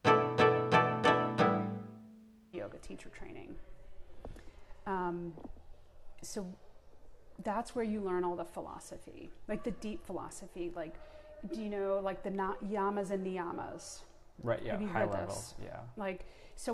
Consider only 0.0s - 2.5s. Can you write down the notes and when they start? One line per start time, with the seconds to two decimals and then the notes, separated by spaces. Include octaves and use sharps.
0.05 B2 A3 E4 A4 D5
0.38 B2 A3 E4 A4 D5
0.72 B2 A3 E4 A4 D5
1.04 B2 A3 E4 A4 D5
1.38 A2 G3 B3 E4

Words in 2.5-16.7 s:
yoga teacher training. Um, so that's where you learn all the philosophy, like the deep philosophy. Like, do you know, like the na- yamas and niyamas? Right. Yeah. High level. this? Yeah. Like, so